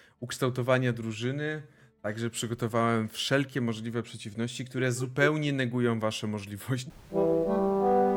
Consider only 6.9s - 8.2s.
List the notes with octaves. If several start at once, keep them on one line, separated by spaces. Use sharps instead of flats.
E3 G3
G3 A3
B3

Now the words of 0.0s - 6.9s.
ukształtowania drużyny, także przygotowałem wszelkie możliwe przeciwności, które zupełnie negują wasze możliwości.